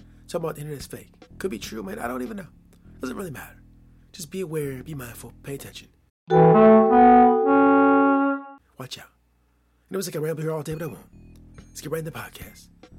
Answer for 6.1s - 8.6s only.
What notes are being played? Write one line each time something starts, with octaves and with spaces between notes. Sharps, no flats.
E3 F#4 A4 G5
A3
B3
C#4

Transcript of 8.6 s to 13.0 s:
watch out. And it was like I ramble here all day, but I won't. Let's get right into the podcast.